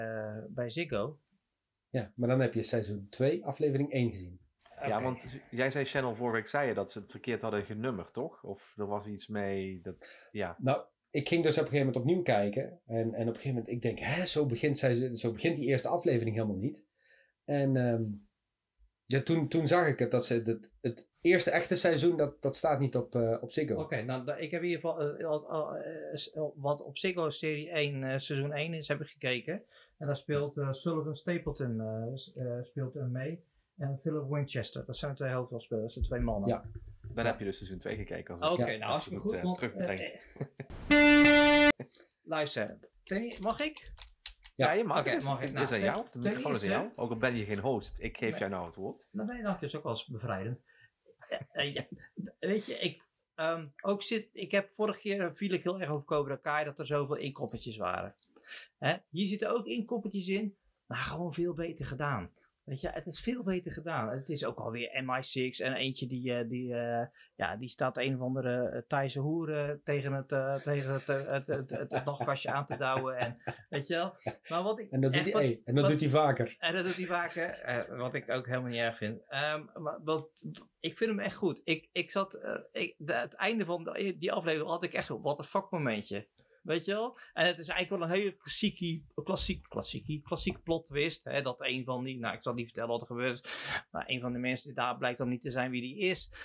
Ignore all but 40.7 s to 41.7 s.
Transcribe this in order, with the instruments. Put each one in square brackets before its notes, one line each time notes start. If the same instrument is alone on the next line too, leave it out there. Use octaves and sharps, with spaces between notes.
[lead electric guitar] D4
D4